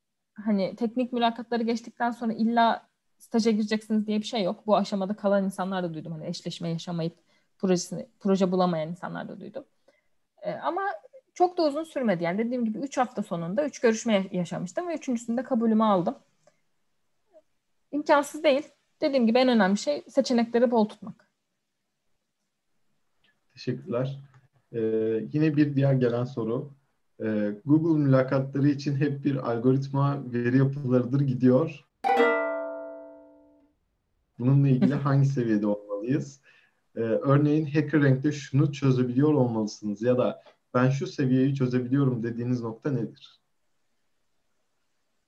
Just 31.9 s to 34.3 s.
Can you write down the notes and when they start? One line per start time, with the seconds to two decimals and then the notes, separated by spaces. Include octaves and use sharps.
32.04 B4 F#5 G5
32.17 D4 A#4 C5 E5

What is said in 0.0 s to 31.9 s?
Hani teknik mülakatları geçtikten sonra illa staja gireceksiniz diye bir şey yok. Bu aşamada kalan insanlar da duydum. Hani eşleşme yaşamayıp projesini, proje bulamayan insanlar da duydum. Ee, ama çok da uzun sürmedi. Yani dediğim gibi üç hafta sonunda üç görüşme yaşamıştım ve üçüncüsünde kabulümü aldım. İmkansız değil. Dediğim gibi en önemli şey seçenekleri bol tutmak. Teşekkürler. Ee, yine bir diğer gelen soru. Ee, Google mülakatları için hep bir algoritma veri yapılarıdır gidiyor.